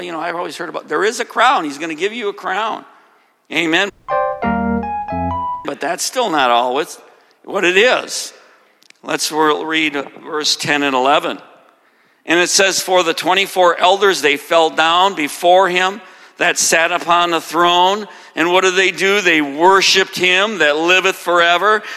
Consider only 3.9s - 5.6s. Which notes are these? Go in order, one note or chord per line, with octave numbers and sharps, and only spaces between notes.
C5 D5 G5 C6
D#2 G3 A#3 A#4 F5
G#5
F2 E5 G#5
B5